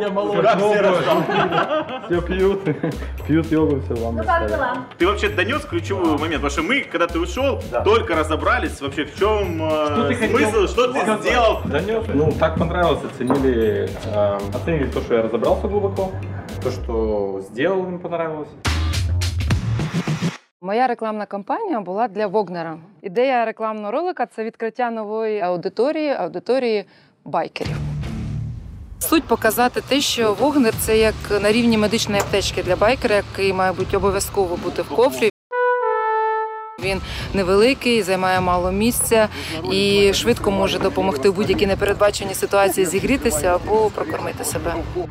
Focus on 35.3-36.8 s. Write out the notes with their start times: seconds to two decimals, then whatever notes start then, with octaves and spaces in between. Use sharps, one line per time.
35.52 B4
35.82 A4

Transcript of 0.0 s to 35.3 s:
Где молоко? Все пьют. Пьют йогурт, все вам. Ну как дела? Ты вообще донес ключевой момент, потому что мы, когда ты ушел, только разобрались вообще в чем э, смысл, что ты сделал. Донес. Ну, так понравилось, оценили, эм, оценили то, что я разобрался глубоко, то, что сделал, им понравилось. Моя рекламна кампанія була для Вогнера. Ідея рекламного ролика це відкриття нової аудиторії, аудиторії байкерів. Суть показати те, що Вогнер це як на рівні медичної аптечки для байкера, який має бути обов'язково бути в кофрі.